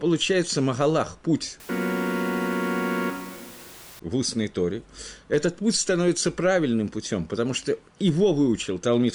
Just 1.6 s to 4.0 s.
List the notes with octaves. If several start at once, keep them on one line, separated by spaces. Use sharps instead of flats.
F#3 A#3 B3 C#4 F4